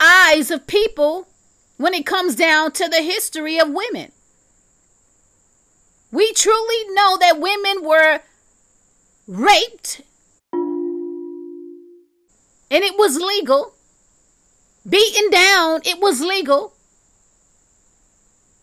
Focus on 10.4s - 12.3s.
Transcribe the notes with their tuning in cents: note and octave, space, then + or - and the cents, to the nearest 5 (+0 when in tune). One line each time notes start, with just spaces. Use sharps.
D4 +0 F4 +0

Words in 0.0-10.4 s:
eyes of people when it comes down to the history of women. Truly know that women were raped